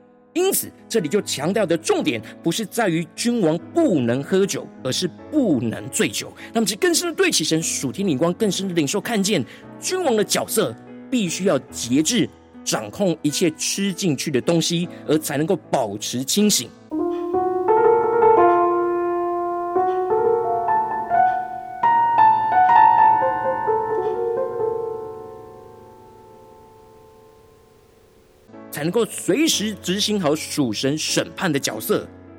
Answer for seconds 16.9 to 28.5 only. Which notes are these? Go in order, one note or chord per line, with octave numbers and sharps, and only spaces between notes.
D#4
F4
F#4
A4
A#4
A4
A4
A#4
A4
F4
F#4
A4
A#4
A4
F5
A5
A5
F5
F#5
A#5
A5
F#5
A#5
A5
A5
C5
C5
A4
A4
F#4
A4
A#4
C5
A#4
A4